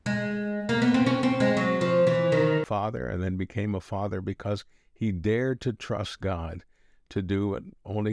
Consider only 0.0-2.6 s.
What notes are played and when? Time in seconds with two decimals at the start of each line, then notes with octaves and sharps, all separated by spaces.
0.06 G#3
0.69 A#3
0.82 B3
0.94 C4
1.06 C#4
1.23 C4
1.40 G#3
1.57 F#3
1.81 F3
2.07 E3
2.32 D#3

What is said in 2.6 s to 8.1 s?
father and then became a father because he dared to trust God to do what only